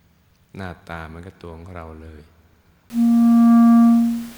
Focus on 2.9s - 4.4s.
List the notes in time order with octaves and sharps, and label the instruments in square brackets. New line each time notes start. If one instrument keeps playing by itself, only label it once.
[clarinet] A#3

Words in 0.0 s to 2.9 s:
หน้าตามันก็ตัวของเราเลย